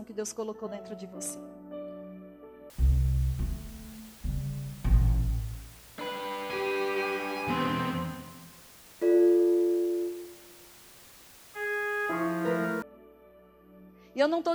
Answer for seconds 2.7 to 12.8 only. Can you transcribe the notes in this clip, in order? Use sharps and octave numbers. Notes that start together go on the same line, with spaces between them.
C2
A3
C#3 G3
A1 A#2
D4 B4
G4 G#5
E2 G#3 B3 C4
F4 A4 D5
G#4
F3 E4 C#6
A3 A#4 B4